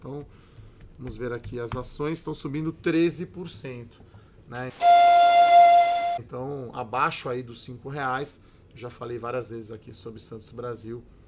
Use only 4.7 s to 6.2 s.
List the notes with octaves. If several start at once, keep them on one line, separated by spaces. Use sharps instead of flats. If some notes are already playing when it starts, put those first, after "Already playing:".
F5